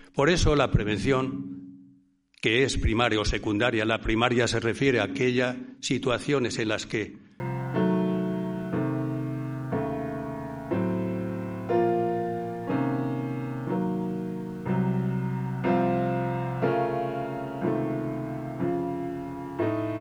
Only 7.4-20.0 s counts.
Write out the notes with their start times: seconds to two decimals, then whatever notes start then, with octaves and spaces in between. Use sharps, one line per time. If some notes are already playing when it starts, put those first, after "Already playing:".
Already playing: C2 C3 F3 C4
7.74 D#3 F#3 A3
8.73 C3 D#3 A3
9.72 D#2 C#3 A3
10.71 A2 F#3 C4
11.69 A#2 F3 A#3 F4
12.67 C3 D#3 A#3 C#4
13.67 D#3 F#3 A#3
14.66 C2 C3 F#3
15.64 C2 C3 F3 C4 F4
16.62 C#3 A3 C#4 F4 A#4
17.62 C#2 C3 D#3 A3
18.59 F2 C#3 F3
19.59 A2 A3 D#4